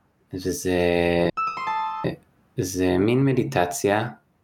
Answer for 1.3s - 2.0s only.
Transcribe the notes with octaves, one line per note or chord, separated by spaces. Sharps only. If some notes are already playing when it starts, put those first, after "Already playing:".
E6
D#6
C6
A5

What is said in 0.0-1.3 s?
וזה